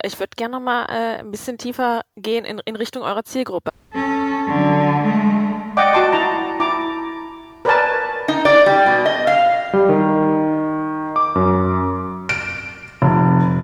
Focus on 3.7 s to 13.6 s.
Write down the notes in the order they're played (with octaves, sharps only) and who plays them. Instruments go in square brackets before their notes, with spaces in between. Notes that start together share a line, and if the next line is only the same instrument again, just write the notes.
[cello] C#4 A4
D3 F#3
G#3 A3
[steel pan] D5 D#5 F#5 G5 D6
F#4 D5 A5 C6 D6
E4 A5 A#5
E4 A5 A#5 D6
A#4 B4 C#5 D5 G#5 A5
[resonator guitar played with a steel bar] D#4
D5
G3
B2
D#5
F5
[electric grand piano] G3
D#3
D6
F#2
[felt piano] D7
F1